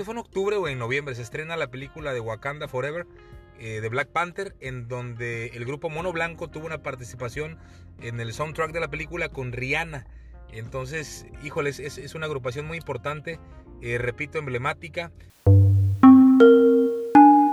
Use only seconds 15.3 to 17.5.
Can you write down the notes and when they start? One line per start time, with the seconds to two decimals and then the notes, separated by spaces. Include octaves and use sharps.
15.47 G2
16.03 C4 C#6
16.40 A#4
17.15 D4 G#5